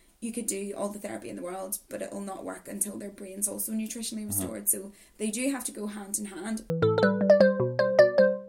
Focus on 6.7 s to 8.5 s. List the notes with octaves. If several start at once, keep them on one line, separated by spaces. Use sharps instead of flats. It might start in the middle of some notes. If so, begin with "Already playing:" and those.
Already playing: E3
A2 A4
A4
G3 B4
G3
D5
G3 C5
B2
G3 C5
B2 D5
G3 C5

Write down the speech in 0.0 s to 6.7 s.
you could do all the therapy in the world, but it will not work until their brain's also nutritionally Uh-huh. restored. So they do have to go hand in hand.